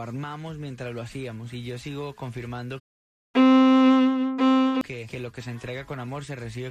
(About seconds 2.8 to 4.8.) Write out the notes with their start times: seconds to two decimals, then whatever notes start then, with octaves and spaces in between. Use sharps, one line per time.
3.35 C4
4.39 C4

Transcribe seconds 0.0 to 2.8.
armamos mientras lo hacíamos. Y yo sigo confirmando